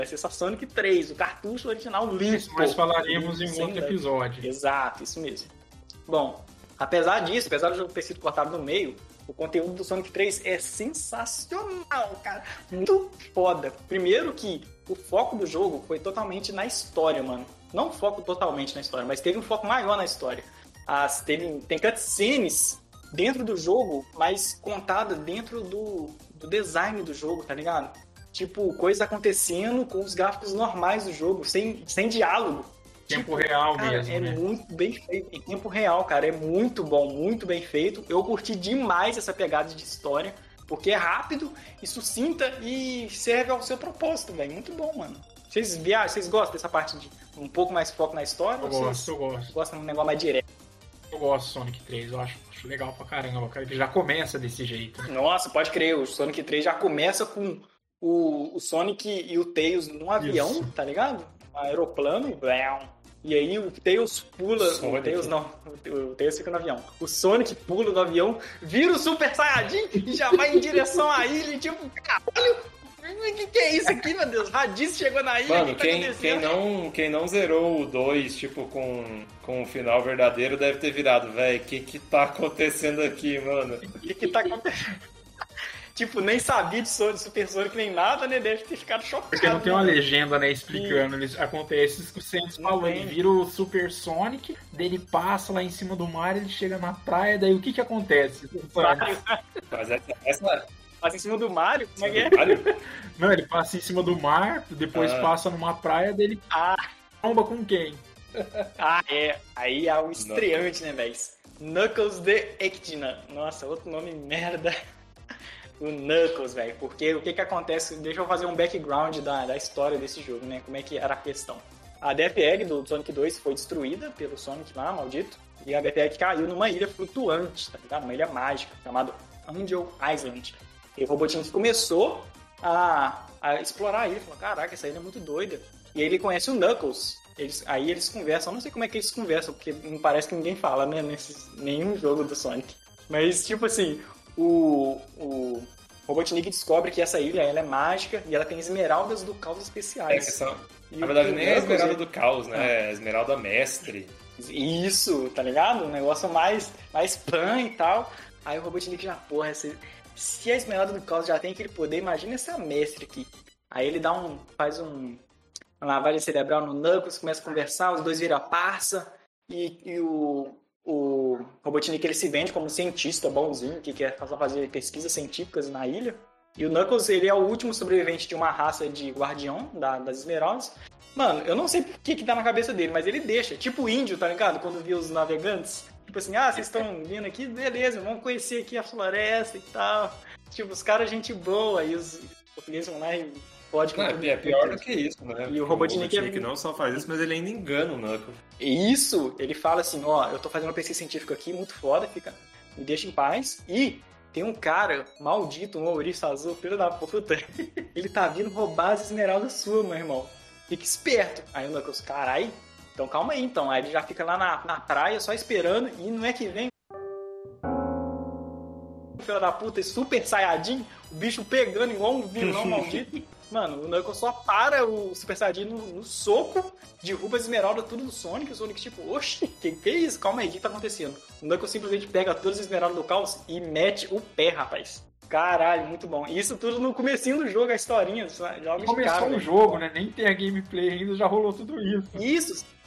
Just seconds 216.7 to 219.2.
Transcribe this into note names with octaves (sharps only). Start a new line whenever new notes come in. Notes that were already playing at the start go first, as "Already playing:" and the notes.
G4 D5
E2 A#3 C4 C#4 E5 F#5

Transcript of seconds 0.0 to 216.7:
Vai ser só Sonic 3, o cartucho original limpo. Mas falaremos em outro episódio. Exato, isso mesmo. Bom, apesar disso, apesar do jogo ter sido cortado no meio, o conteúdo do Sonic 3 é sensacional, cara. Muito foda. Primeiro que o foco do jogo foi totalmente na história, mano. Não foco totalmente na história, mas teve um foco maior na história. As, teve, tem cutscenes dentro do jogo, mas contada dentro do, do design do jogo, tá ligado? Tipo, coisa acontecendo com os gráficos normais do jogo, sem, sem diálogo. Tempo real Cara, mesmo, é né? muito bem feito. Em tempo real, cara. É muito bom, muito bem feito. Eu curti demais essa pegada de história. Porque é rápido e sucinta e serve ao seu propósito, velho. Muito bom, mano. Vocês viajam, vocês gostam dessa parte de um pouco mais foco na história? Eu gosto, eu gosto. gostam de um negócio mais direto? Eu gosto do Sonic 3, eu acho, acho legal pra caramba, cara, que já começa desse jeito. né? Nossa, pode crer. O Sonic 3 já começa com o, o Sonic e o Tails num avião, Isso. tá ligado? Um aeroplano e. E aí o Tails pula. O Sonic. Tails não. O o Tails fica no avião. O Sonic pula do avião, vira o Super Saiyajin e já vai em direção à ilha. e Tipo, caralho! O que, que é isso aqui, meu Deus? Radis chegou na ilha. Mano, o que tá quem, quem, não, quem não zerou o 2, tipo, com, com o final verdadeiro, deve ter virado, velho, o que que tá acontecendo aqui, mano? O que, que tá acontecendo? Tipo, nem sabia de Sonic, Super Sonic nem nada, né? Deve ter ficado chocado. Porque não tem uma né? legenda, né, explicando. Eles, acontece isso que o Santos falou. Ele vira o Super Sonic, daí ele passa lá em cima do mar, ele chega na praia, daí o que que acontece? Mas essa, essa Passa em cima do Mario? Como é que é? Não, ele passa em cima do mar, depois Ah. passa numa praia, daí ele Ah, tromba com quem? ah, é. Aí é o estreante, né, véi? Knuckles the Echidna. Nossa, outro nome merda. O Knuckles, velho. Porque o que que acontece? Deixa eu fazer um background da, da história desse jogo, né? Como é que era a questão. A DFL do Sonic 2 foi destruída pelo Sonic lá, maldito. E a DFL caiu numa ilha flutuante, tá ligado? Uma ilha mágica, chamada Angel Island. E o Robotnik começou a, a explorar a ilha. Falou, caraca, essa ilha é muito doida. E aí ele conhece o Knuckles. Eles, aí eles conversam, eu não sei como é que eles conversam, porque não parece que ninguém fala, né, nesse nenhum jogo do Sonic. Mas, tipo assim, o, o Robotnik descobre que essa ilha ela é mágica e ela tem esmeraldas do caos É, especiais. que são, na verdade, nem é a Esmeralda ele- do Caos, né? É a Esmeralda Mestre. Isso, tá ligado? Um negócio mais, mais pan e tal. Aí o Robotnik já, porra, se, se a Esmeralda do Caos já tem aquele poder, imagina essa mestre aqui. Aí ele dá um. faz um. Uma lavagem cerebral no Knuckles, começa a conversar, os dois viram parça. E, e o, o Robotnik ele se vende como cientista bonzinho, que quer fazer- pesquisas científicas na ilha. E o Knuckles, ele é o último sobrevivente de uma raça de guardião da- das Esmeraldas. Mano, eu não sei o que que dá na cabeça dele, mas ele deixa. Tipo índio, tá ligado? Quando viu os navegantes. Tipo assim, ah, vocês estão vindo aqui? Beleza, vamos conhecer aqui a floresta e tal. Tipo, os caras, gente boa. E os portugueses vão lá e pode Não, tudo. é pior do que isso, né? E o Robotnik é- não só faz isso, mas ele ainda engana o Knuckles. Isso, ele fala assim, ó, eu tô fazendo uma pesquisa científica aqui, muito foda, fica, me deixa em paz. E tem um cara maldito, um ouriço azul, filho da puta, ele tá vindo roubar as esmeraldas suas, meu irmão. Fica esperto. Aí o Knuckles, carai, então calma aí, então. Aí ele já fica lá na, na praia só esperando, e não é que vem